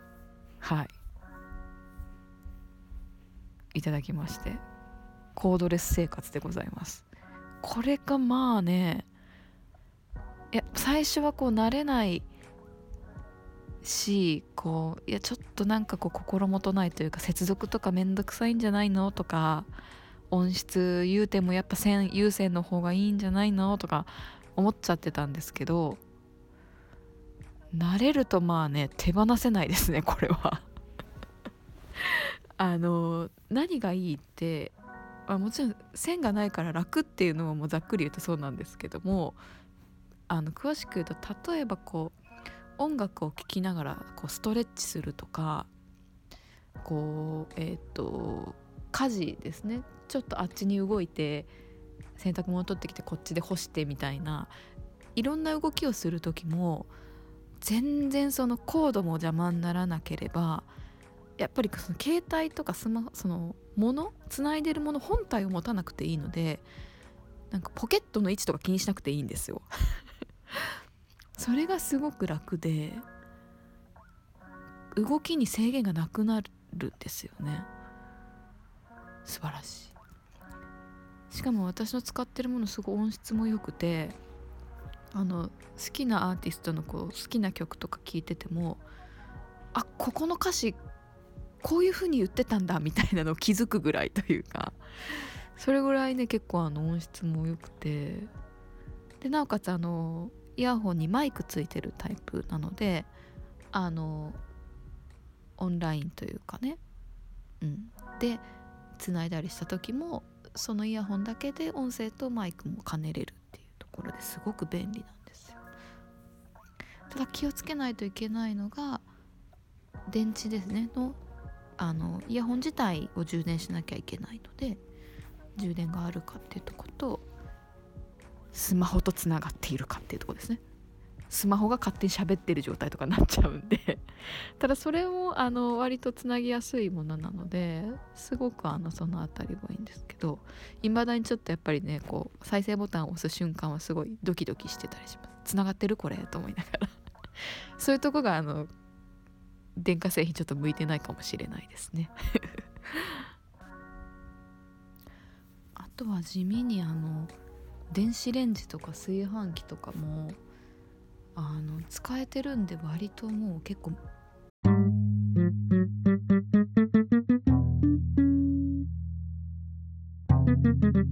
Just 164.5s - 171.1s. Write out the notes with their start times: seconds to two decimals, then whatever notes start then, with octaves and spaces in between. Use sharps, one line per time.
164.65 G#2 G3
165.36 F3
165.71 F#3
166.06 G3
166.30 G3
166.54 G#3
166.77 A3
166.94 A3
167.12 A#3
167.29 B3
167.47 E2 B2 C4
167.83 D4
168.17 C#4
170.29 E2 C3
170.47 B3
170.64 A#3
170.82 G#3
170.95 G3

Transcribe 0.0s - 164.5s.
はい。いただきまして。コードレス生活でございます。これがまあね。いや最初はこう慣れないしこういやちょっとなんかこう心もとないというか接続とかめんどくさいんじゃないのとか音質言うてもやっぱ線有線の方がいいんじゃないのとか思っちゃってたんですけど慣れるとまあね手放せないですね これは。あの何がいいって、まあ、もちろん線がないから楽っていうのもざっくり言うとそうなんですけどもあの詳しく言うと例えばこう音楽を聴きながらこうストレッチするとかこうえっ、ー、と家事ですね。ちょっとあっちに動いて洗濯物取ってきてこっちで干してみたいないろんな動きをする時も全然そのコードも邪魔にならなければやっぱりその携帯とかスマそのものつないでるもの本体を持たなくていいのでなんかポケットの位置とか気にしなくていいんですよ。それがすごく楽で動きに制限がなくなるんですよね。素晴らしい。しかも私の使ってるものすごい音質も良くてあの好きなアーティストのこう好きな曲とか聴いててもあここの歌詞こういう風に言ってたんだみたいなのを気づくぐらいというかそれぐらいね結構あの音質も良くて。でなおかつあのイヤホンにマイクついてるタイプなのであのオンラインというかね、うん、でつないだりした時もそのイヤホンだけで音声とマイクも兼ねれるっていうところですごく便利なんですよ。ただ気をつけないといけないのが電池ですね。のあのイヤホン自体を充電しなきゃいけないので充電があるかっていうとことスマホとつながっているかっていうとこですね。スマホが勝手に喋ってる状態とかになっちゃうんで。ただそれもあの割とつなぎやすいものなのですごくあのその辺りはいいんですけどいまだにちょっとやっぱりねこう再生ボタンを押す瞬間はすごいドキドキしてたりします。つながってるこれと思いながら。そういうとこがあの電化製品ちょっと向いてないかもしれないですね。あとは地味にあの電子レンジとか炊飯器とかもあの使えてるんで割ともう結構